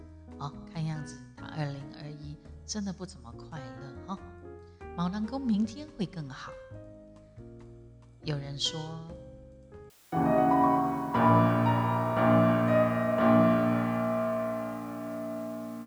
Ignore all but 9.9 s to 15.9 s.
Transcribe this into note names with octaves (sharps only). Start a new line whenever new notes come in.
D#2 C#3 E3 F#5
D#5
F#5
B5
C#6
A#1 A#2 B5
A#5
A#1 A#2
D#5
A#1 A#2